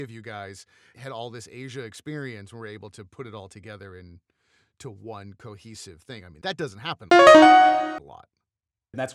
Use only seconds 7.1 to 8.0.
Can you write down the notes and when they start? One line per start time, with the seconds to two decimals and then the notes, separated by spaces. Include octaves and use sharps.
7.11 F4
7.19 C#5
7.27 D#5
7.35 D#4
7.42 F#5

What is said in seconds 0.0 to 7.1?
of you guys had all this Asia experience and were able to put it all together in to one cohesive thing. I mean, that doesn't happen